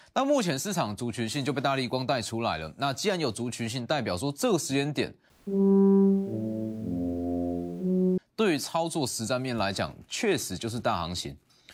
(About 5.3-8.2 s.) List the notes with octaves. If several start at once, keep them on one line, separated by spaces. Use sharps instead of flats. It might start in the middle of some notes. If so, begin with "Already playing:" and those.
G3
A2
F2
F#3